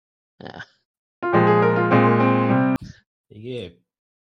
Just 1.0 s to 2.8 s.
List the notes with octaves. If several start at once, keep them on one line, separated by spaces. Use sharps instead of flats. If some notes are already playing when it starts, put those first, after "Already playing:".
F4
A#2 F3 G#3 G4
G#4
A#4
F4
A#2 G#3 C4
A#3
C4
C3 G3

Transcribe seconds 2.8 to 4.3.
이게